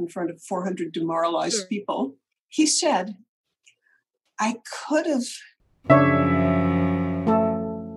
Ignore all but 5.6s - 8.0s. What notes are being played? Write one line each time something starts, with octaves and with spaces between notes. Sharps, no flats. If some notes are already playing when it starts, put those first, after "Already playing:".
F#2 C#3 F3 D4 C#5 E5
A3 A4